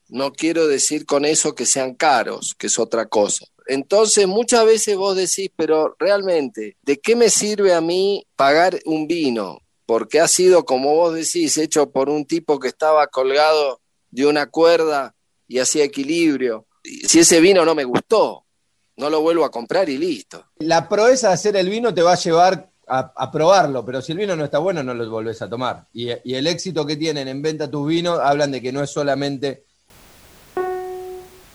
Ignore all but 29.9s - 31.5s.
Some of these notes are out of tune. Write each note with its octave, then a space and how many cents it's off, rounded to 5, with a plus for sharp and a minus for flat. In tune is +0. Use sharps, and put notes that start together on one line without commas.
F#4 -5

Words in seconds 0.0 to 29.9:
No quiero decir con eso que sean caros, que es otra cosa. Entonces muchas veces vos decís, pero realmente, ¿de qué me sirve a mí pagar un vino? Porque ha sido, como vos decís, hecho por un tipo que estaba colgado de una cuerda y hacía equilibrio. Si ese vino no me gustó, no lo vuelvo a comprar y listo. La proeza de hacer el vino te va a llevar a, probarlo, pero si el vino no está bueno, no lo volvés a tomar. Y, el éxito que tienen en venta tus vinos hablan de que no es solamente